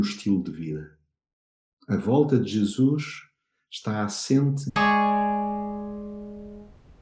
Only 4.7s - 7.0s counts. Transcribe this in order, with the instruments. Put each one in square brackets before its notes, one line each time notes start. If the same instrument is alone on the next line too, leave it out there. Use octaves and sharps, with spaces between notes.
[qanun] G#3 G#4 D5 C#6